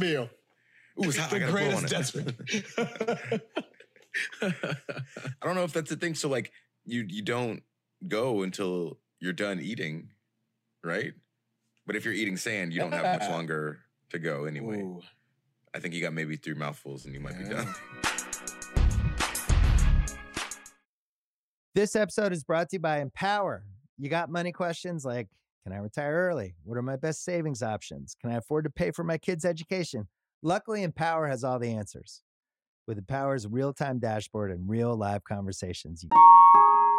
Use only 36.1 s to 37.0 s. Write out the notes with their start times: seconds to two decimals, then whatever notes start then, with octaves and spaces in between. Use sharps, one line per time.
36.11 A#5 C#6
36.54 G#4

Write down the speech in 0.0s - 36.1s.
meal. Ooh, it's hot. I The gotta blow on greatest it. desperate. I don't know if that's the thing. So like you you don't go until you're done eating, right? But if you're eating sand, you don't have much longer to go anyway. Ooh. I think you got maybe three mouthfuls and you might be done. This episode is brought to you by Empower. You got money questions like Can I retire early? What are my best savings options? Can I afford to pay for my kids' education? Luckily, Empower has all the answers. With Empower's real time dashboard and real live conversations, you